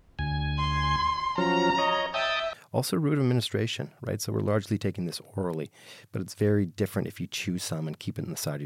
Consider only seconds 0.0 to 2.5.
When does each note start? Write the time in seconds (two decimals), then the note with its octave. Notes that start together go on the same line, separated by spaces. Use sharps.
0.19 D2 G#5
0.58 C6
1.38 F3 F#3 C#4 A#5
1.78 C#5 D#5
2.14 E5 G5 A5 D#6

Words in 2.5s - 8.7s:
also route of administration, right? So, we're largely taking this orally, but it's very different if you chew some and keep it in the side of